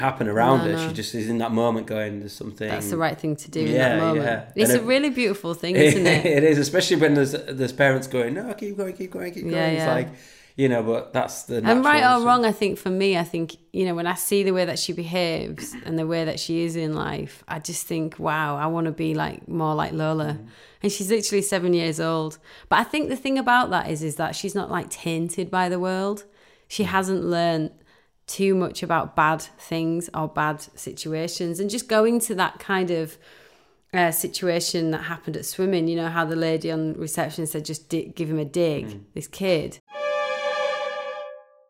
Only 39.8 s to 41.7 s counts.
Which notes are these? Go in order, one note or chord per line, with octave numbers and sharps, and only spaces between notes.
C5 D5 G#5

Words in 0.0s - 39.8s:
happen around No, her. no. She just is in that moment going, "There's something." that's the right thing to do in Yeah, that moment yeah. it's And a it- really beautiful thing isn't it it is, especially when there's there's parents going, no, keep going, keep going, keep going. Yeah, It's like, you know, but that's the and right or wrong, I think for me, I think you know when I see the way that she behaves and the way that she is in life, I just think, wow, I want to be like more like Lola. Mm. And she's literally seven years old. But I think the thing about that is, is that she's not like tainted by the world. She Mm. hasn't learned too much about bad things or bad situations, and just going to that kind of uh, situation that happened at swimming. You know how the lady on reception said, "Just di- give him a dig." This kid.